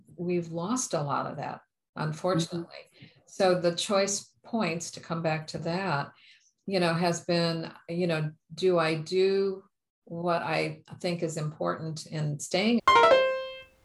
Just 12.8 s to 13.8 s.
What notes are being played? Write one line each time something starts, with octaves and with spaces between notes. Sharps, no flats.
C6
A#4
E5
C5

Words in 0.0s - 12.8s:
we've lost a lot of that unfortunately mm-hmm. so the choice points to come back to that you know has been you know do i do what I think is important in staying